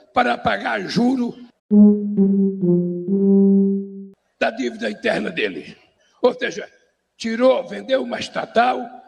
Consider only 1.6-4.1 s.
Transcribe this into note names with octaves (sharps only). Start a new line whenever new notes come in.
G#3
G3
F3
G3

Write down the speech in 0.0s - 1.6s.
para pagar juro